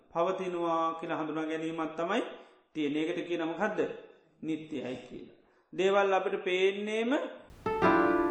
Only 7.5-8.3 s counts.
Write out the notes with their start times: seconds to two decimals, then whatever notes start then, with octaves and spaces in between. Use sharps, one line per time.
7.66 A4
7.82 D4 E4 F4 G4